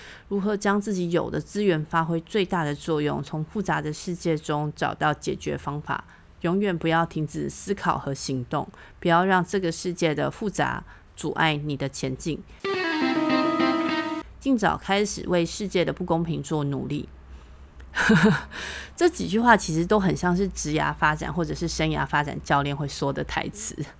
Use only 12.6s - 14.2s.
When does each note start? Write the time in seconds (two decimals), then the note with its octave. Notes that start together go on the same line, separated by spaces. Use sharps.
12.65 G4
12.74 F#4
12.84 E4
12.92 D#4
13.01 C4 E4
13.15 D#4
13.30 C4 D#4
13.45 E4
13.60 C4 E4
13.89 D#4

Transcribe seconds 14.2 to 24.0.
尽早开始为世界的不公平做努力。这几句话其实都很像是职涯发展或者是生涯发展教练会说的台词，